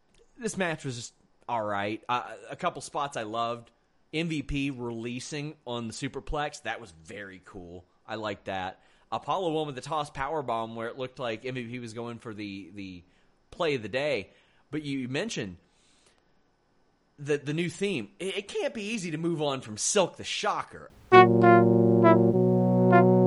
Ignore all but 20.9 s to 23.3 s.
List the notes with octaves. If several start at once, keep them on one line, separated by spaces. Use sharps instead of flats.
A#2 F#3 F#4
F4
E4
B2 F#3
F4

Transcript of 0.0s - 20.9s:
this match was just all right. Uh, a couple spots I loved. MVP releasing on the superplex that was very cool. I like that. Apollo won with the toss power bomb where it looked like MVP was going for the the play of the day. But you mentioned the the new theme. It, it, can't be easy to move on from Silkk the Shocker.